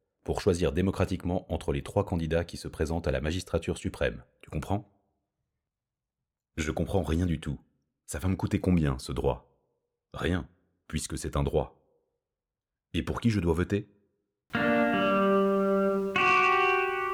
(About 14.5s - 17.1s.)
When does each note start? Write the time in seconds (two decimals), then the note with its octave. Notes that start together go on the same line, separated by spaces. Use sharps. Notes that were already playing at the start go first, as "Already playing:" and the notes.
14.55 A#3 D4
14.93 G3
16.16 F#4 G4